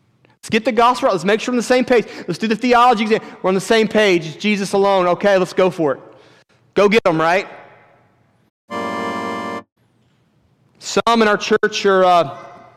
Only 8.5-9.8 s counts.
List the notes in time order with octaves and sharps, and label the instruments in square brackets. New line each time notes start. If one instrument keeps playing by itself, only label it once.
[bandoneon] F#2 A2 G3 A#3 D5 C6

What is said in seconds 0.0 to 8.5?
Let's get the gospel right. Let's make sure we're on the same page. Let's do the theology exam. We're on the same page. It's Jesus alone. Okay, let's go for it. Go get them, right?